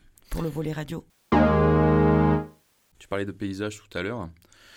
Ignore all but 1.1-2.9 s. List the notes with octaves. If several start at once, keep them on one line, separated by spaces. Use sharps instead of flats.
D#2 G#3 A#3